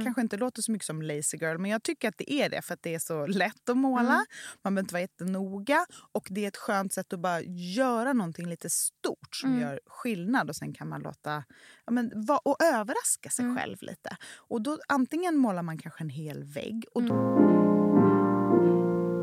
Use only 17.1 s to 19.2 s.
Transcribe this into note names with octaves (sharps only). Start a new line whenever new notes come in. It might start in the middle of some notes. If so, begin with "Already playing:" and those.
Already playing: A#2 G#3 C4
F3 G#3 D4 F4
A#2 G3 D4
F3 A#3 F4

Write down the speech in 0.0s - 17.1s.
kanske inte låter så mycket som lazy girl, men jag tycker att det är det för att det är så lätt att måla. Mm. Man behöver inte vara jättenoga och det är ett skönt sätt att bara göra någonting lite stort som Mm. gör skillnad och sen kan man låta ja, men, va, och överraska sig Mm. själv lite. Och då antingen målar man kanske en hel vägg och Mm.